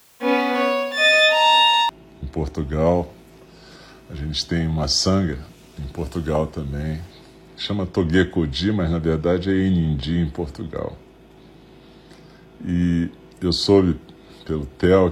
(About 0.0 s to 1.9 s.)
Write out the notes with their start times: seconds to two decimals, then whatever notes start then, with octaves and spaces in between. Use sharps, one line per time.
0.22 B3 C#4
0.58 C#5
0.95 D#5 A6
1.32 A5 A#5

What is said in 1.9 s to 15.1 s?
em Portugal. A gente tem uma Sangha em Portugal também, chama Toguecodi, mas na verdade é Inindi em Portugal. E eu soube pelo TEL